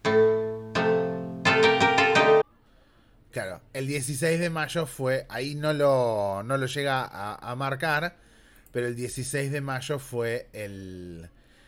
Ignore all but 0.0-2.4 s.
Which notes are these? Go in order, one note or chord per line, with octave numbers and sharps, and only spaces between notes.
A2 A3
C3 F3 A3
C3 F3 A3 F4 A4
G4 A#4
G4 A#4
F4 A4
D3 A3 D#4 G4